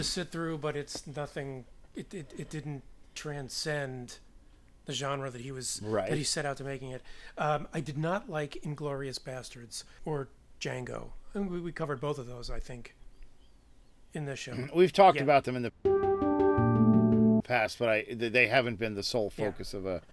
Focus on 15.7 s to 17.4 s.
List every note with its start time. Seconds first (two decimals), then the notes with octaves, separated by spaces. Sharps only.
15.85 G4
16.03 G4
16.22 D4
16.40 G4
16.58 A#2
16.75 A3
16.94 F#3
17.12 A3